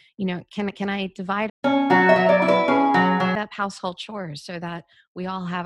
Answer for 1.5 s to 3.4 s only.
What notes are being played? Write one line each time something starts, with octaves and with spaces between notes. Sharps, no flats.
C#4
F#3 F#4
E5
F#3
D5
E4
B4
C#4 G#4
F#3
F#3